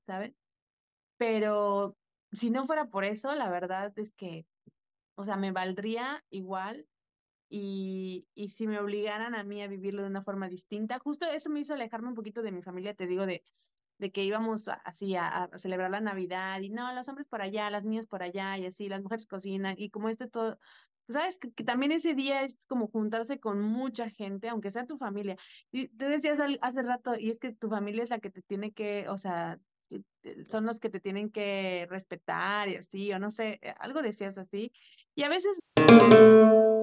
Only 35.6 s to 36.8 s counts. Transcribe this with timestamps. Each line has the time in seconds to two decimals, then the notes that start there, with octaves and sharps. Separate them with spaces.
35.77 D#3
35.88 A#3
36.00 G#3
36.11 A3